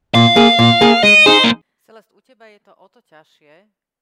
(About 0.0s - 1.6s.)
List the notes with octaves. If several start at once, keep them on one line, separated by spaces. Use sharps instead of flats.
A#2 F5
A#3 G#4
A#2
A#3 G#4
G#3 D#5
D#4 G#4 C5
A#3